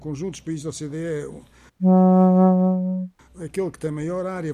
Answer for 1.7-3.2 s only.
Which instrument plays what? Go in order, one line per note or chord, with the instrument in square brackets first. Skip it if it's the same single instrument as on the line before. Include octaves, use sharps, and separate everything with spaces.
[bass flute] F#3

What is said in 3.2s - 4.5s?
aquele que tem maior área